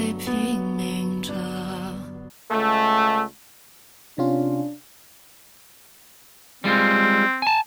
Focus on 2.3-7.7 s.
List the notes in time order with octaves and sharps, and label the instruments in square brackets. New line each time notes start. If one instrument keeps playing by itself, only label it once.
[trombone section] C#2 A3
[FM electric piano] C3 C#4 F4 [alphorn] D4
[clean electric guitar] G3 G#3 F4 [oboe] C4
[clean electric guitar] G#5 A5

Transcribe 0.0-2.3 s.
拼命着，